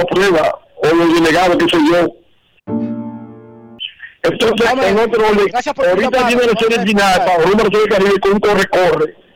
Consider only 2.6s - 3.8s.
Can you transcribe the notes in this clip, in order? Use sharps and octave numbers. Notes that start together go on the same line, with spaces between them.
A#2 A3 D4 A4